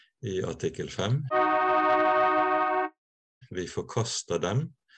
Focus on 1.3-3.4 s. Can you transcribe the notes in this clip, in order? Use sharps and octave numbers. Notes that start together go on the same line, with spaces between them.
D#4 F#4 D#5